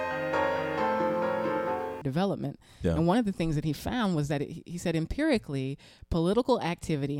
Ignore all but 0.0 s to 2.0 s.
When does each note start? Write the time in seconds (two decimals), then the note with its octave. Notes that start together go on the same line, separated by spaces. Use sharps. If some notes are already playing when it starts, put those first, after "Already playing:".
Already playing: F2 C5 D#5
0.11 D#3
0.33 F2 A#4 C#5
0.56 D#3
0.78 A2 A4 C5
1.00 F3
1.22 A2 A#4 C#5
1.44 F3 A4 C5
1.66 F2 F#4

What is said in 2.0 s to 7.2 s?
development. Yeah. And one of the things that he found was that it, he said empirically, political activity